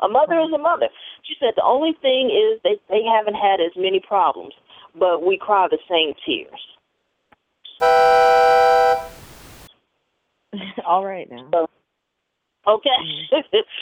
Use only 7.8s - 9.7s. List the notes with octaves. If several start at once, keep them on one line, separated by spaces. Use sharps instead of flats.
B4 E5 G5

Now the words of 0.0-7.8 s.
A mother is a mother. She said the only thing is they they haven't had as many problems, but we cry the same tears.